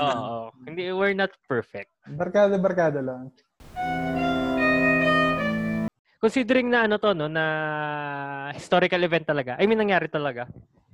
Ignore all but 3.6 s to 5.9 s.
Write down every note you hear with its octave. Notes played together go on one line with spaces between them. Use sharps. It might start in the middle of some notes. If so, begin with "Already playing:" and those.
E2 C3 E3 F#5
F5
D#5
D#5
A2 E3 D5